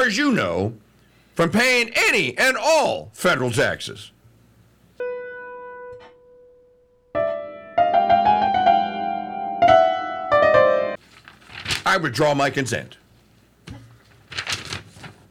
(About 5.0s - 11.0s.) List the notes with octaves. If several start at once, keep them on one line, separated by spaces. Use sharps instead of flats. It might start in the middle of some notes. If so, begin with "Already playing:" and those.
Already playing: B4
D5 E5
D#5 F5
F5 G5
F5 G5
F#5 G#5
G5
F#5
F5 G5
F5
E5 F#5
D5
D#5
C5 D5